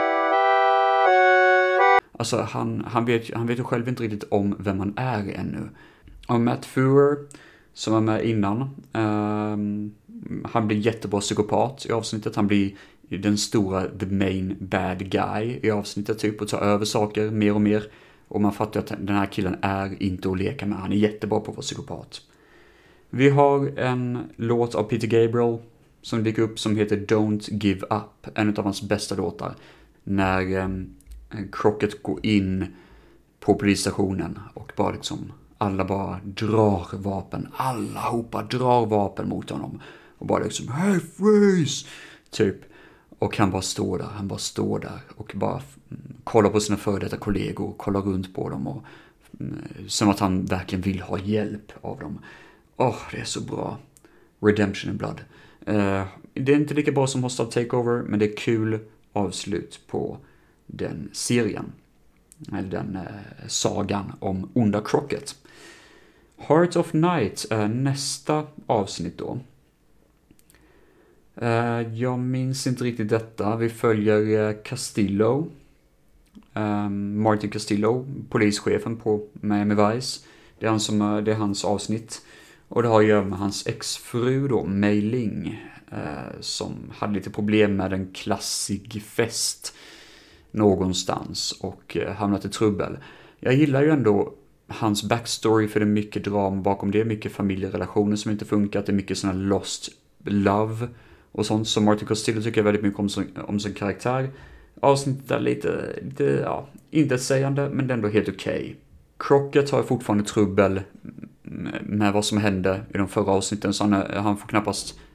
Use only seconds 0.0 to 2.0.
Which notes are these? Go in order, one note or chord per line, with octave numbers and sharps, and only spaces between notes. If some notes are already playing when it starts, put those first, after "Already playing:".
Already playing: E4 G4 B4 D5 F#5
G4 B4 E5 G5
F#4 C#5 F#5
G4 B4 F#5